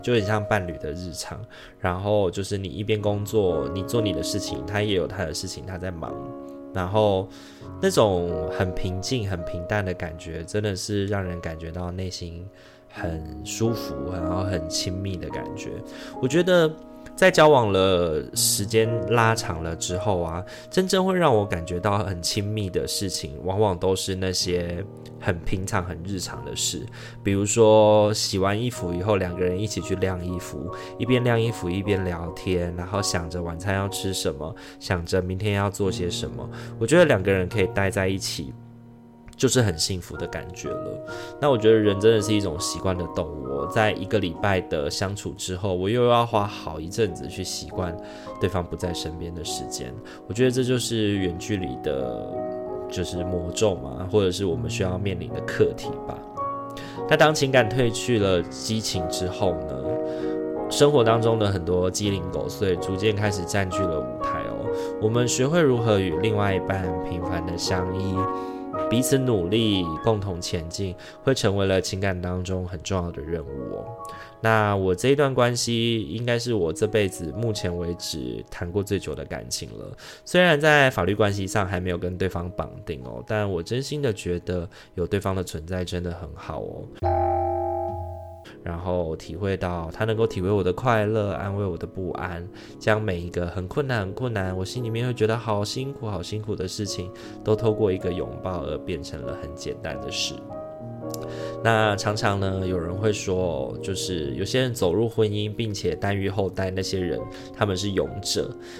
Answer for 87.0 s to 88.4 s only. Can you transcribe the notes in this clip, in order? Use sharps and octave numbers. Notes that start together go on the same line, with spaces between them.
F2 F4 D#5 E5 G5 G#5